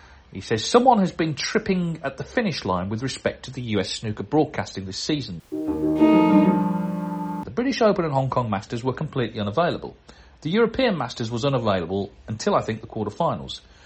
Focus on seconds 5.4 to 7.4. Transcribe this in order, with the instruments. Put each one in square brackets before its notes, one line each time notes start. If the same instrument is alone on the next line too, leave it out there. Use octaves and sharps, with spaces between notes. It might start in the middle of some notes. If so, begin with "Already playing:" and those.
[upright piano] D#3
D#2
D#3
[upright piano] A3 [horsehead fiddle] D#4
[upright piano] F3
G2
F3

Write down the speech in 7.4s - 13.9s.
The British Open and Hong Kong Masters were completely unavailable. The European Masters was unavailable until I think the quarterfinals.